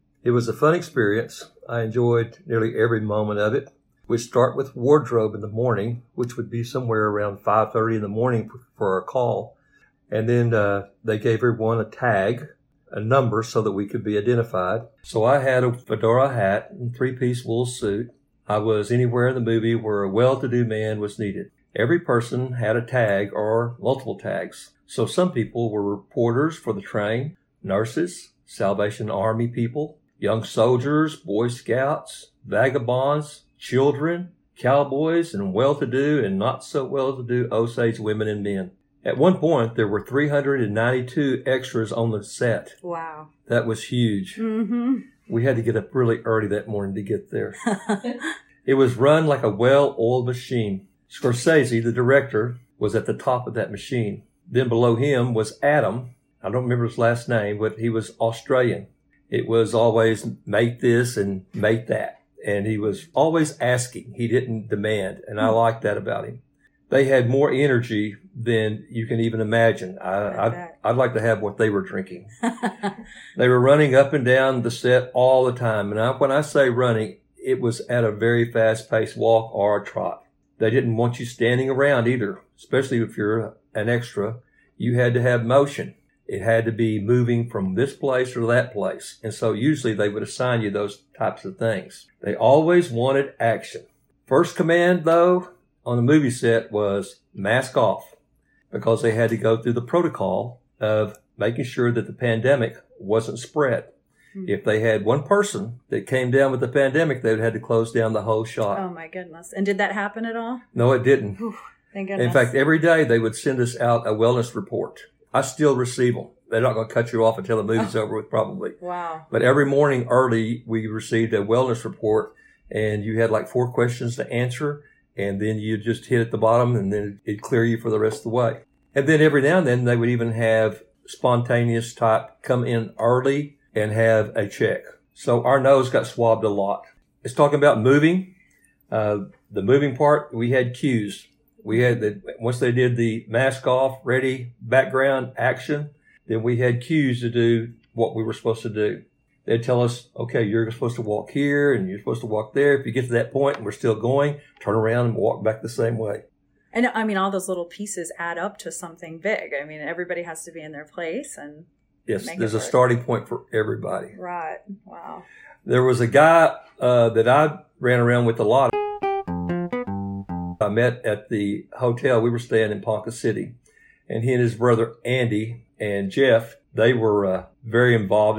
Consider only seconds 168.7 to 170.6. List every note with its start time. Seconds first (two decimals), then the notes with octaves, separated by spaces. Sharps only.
168.73 G#4
169.03 G4
169.27 F2
169.49 F3
169.73 B3
169.87 G2
170.29 F2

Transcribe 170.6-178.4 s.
I met at the hotel. We were staying in Ponca City, and he and his brother Andy and Jeff they were uh, very involved.